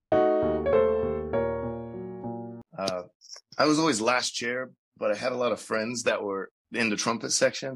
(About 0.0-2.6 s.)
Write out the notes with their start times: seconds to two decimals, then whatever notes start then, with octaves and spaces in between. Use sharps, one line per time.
0.12 A3 D#4 F#4
0.42 D#2
0.66 C#5
0.73 A3 A4 C5
1.02 D#2
1.33 A#2 A#4 C#5
1.63 A#2
1.94 F#3
2.23 A#2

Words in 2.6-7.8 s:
Uh, I was always last chair, but I had a lot of friends that were in the trumpet section.